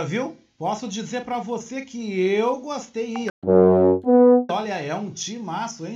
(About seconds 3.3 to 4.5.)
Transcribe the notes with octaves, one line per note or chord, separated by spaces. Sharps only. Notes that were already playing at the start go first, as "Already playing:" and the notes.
F#2
B3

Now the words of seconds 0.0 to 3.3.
viu? Posso dizer para você que eu gostei.